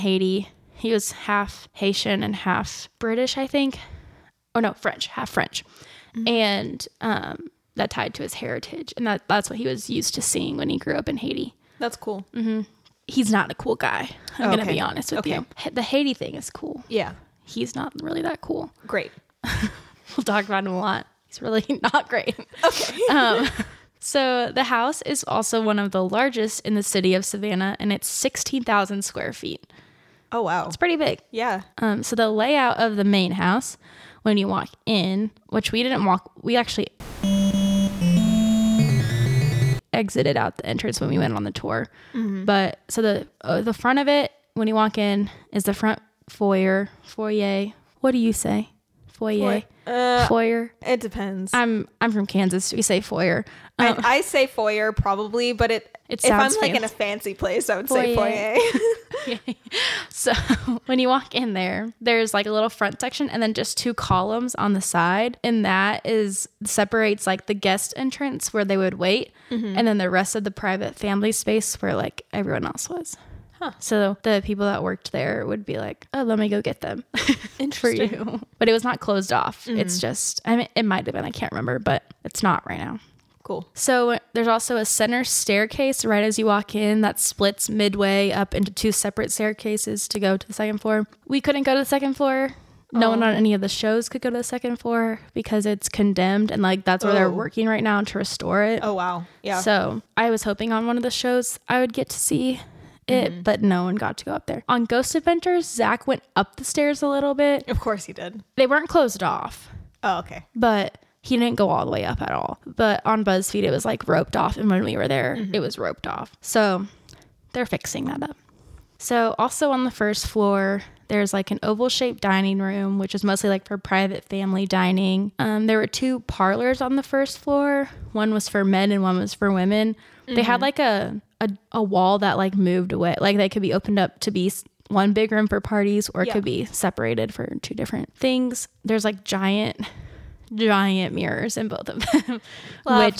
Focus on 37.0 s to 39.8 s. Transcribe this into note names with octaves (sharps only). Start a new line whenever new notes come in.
G3
G3
F3
A3
D3
C3
A2
A#2
C3
D3
A#2
C3